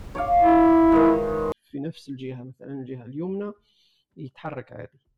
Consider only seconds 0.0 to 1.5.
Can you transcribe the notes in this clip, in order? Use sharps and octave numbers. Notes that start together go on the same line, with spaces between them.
C#5 D5 F5
E4
D#3 E3 G#3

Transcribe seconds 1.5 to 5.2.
في نفس الجهة مثلا الجهة اليمنى يتحرك عادي.